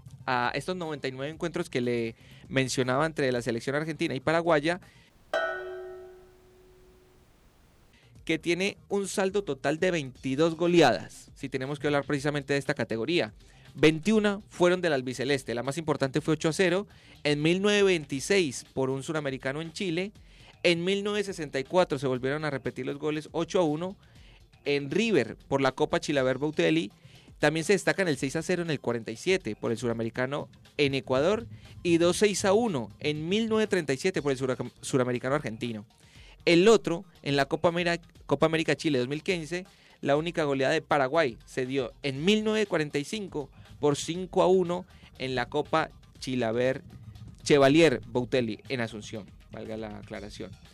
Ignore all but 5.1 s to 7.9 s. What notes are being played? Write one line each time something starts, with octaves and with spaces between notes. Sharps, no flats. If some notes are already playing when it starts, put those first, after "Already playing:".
F#4 E5 G5